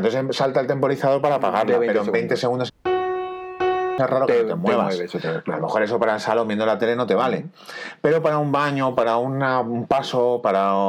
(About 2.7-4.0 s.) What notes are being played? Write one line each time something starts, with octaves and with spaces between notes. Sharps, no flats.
F#4
F#4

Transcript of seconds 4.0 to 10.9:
es raro que Te- no te te muevas. mueves A lo mejor eso para el salón viendo la tele no te vale, pero para un baño, para una- un paso, para